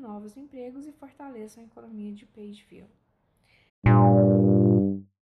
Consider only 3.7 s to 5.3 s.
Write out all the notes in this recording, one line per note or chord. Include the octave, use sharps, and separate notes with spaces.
G2 A#2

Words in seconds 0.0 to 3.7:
novos empregos e fortaleçam a economia de Pageville.